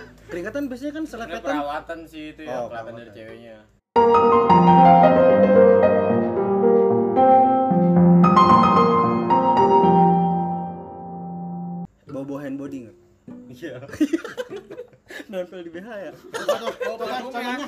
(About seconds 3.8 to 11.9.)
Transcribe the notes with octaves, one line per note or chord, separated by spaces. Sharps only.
A#3 A#5
D#6
A#3
C6
F2 A#5
G5
C4
F5
C4 D#5
C5
G2 C5
C5
A#3 C5
A#3 D#5
A#2
G3
A#3
A#2
C4 G5
C4
F3
F2
F3 D#6
C6
A#2 C6
D#6
A#3 C6
A#2
C4 A#5
C3 A#5
F2 G5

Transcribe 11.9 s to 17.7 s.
bau-bau hand body nggak? Iya. Nempel di BH ya? Tuh, kan